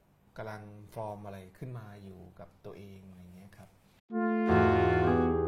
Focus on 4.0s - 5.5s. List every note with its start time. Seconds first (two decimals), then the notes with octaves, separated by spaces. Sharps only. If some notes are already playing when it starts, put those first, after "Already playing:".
4.12 A3 F4
4.49 E2 G#2 F#4
5.04 B3 G4 G#4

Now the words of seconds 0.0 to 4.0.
กำลังฟอร์มอะไรขึ้นมาอยู่กับตัวเองอะไรเงี้ยครับ